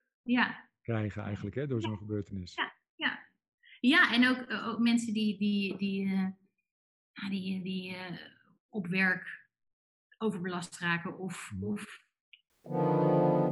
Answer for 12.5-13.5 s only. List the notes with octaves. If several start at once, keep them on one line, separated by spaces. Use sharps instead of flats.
D3 D#3 F3 B3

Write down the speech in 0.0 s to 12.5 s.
ja. krijgen eigenlijk hè, door zo'n gebeurtenis. Ja, ja. ja en ook, ook mensen die, die, die, uh, die, die op werk overbelast raken of, mm. of